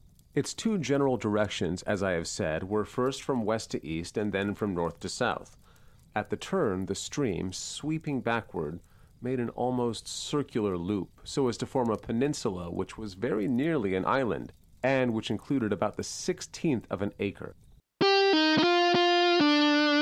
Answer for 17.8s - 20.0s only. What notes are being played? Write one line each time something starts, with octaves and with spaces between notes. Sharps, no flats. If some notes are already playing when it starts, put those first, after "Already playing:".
G4
D#4
D#4
F4
F4
D4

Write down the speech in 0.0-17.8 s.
Its two general directions, as I have said, were first from west to east and then from north to south. At the turn, the stream, sweeping backward, made an almost circular loop, so as to form a peninsula which was very nearly an island, and which included about the sixteenth of an acre.